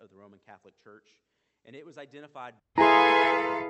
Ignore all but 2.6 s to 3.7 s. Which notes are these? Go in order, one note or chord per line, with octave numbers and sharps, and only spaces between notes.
E4 G#4 A4 B4 F5 G#5 A#5 C6